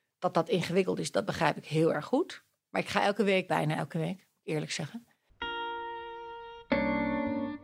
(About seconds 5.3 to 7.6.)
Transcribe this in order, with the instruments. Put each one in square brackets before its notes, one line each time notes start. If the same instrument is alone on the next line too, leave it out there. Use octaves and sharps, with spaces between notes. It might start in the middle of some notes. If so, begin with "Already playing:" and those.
[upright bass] D4 F4 [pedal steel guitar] A#4
[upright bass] C2 [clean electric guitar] A#3 C#4 C#5 [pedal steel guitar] D4
[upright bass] G#2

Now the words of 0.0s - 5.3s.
Dat dat ingewikkeld is, dat begrijp ik heel erg goed. Maar ik ga elke week, bijna elke week, eerlijk zeggen,